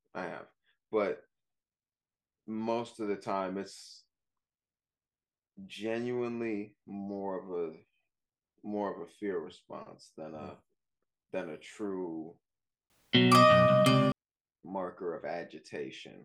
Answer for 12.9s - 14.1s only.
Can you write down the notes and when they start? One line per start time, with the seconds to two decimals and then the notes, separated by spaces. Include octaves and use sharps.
13.15 B2 F#3
13.32 D#5 D6
13.50 B1 F#2
13.69 C2
13.86 C#2 C3 D5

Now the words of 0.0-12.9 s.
I have. But most of the time it's genuinely more of a more of a fear response than a than a true